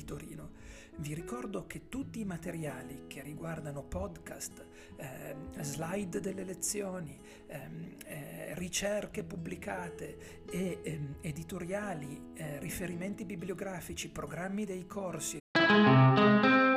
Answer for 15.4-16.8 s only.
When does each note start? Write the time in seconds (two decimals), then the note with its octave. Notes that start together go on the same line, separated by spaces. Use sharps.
15.56 E4
15.70 G#3
15.87 C3
16.17 G#3
16.43 C4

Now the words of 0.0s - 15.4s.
Torino. Vi ricordo che tutti i materiali che riguardano podcast, eh, slide delle lezioni, eh, eh, ricerche pubblicate e ehm, editoriali, eh, riferimenti bibliografici, programmi dei corsi